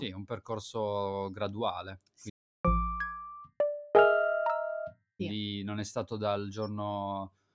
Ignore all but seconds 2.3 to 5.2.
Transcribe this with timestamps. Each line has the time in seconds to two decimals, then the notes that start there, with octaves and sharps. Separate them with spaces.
2.65 A1 F3 D6
3.00 G#6
3.60 D5
3.95 G#4 A#4 D#5 E5 G#5 F6
4.46 A#5 E6